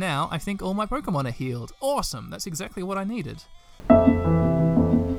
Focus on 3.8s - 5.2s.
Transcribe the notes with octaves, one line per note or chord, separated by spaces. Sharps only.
F2 E5
F2
E3
C3
E3
F2
F2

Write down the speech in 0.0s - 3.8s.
now I think all my Pokemon are healed. Awesome, that's exactly what I needed.